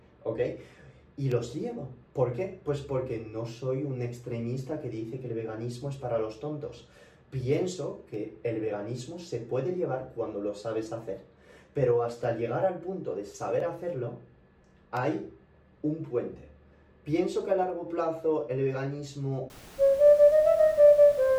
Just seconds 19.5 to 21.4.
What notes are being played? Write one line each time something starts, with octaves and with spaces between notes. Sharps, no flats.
C#5
D5
D5
D#5
E5
D#5
D5
D5
C5